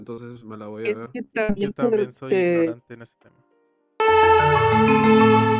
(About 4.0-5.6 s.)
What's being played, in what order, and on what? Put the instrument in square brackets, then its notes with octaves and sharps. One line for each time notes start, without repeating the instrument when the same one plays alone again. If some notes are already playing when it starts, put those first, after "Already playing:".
Already playing: [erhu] A4
[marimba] F2
F2
D3
A2
A3
C4
[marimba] A3 [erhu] A4
[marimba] A2
A2